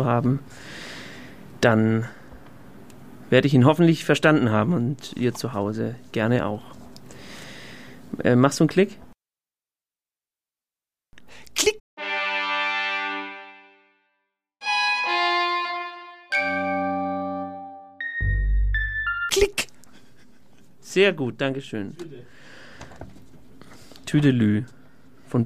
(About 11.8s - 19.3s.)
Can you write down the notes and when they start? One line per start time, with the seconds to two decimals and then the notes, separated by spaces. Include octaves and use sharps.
12.00 G3 D4
14.63 G#5 B5
15.06 F4
16.32 F#2 D5 G5 G6 C#7 D7
18.00 A#6
18.21 G1
18.74 A6
19.07 F6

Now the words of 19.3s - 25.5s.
klick. Sehr gut, Dankeschön. Tüdelü von